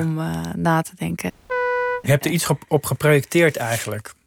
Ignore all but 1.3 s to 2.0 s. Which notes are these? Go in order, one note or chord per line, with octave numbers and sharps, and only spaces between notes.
B4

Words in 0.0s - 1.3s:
om eh, na te denken.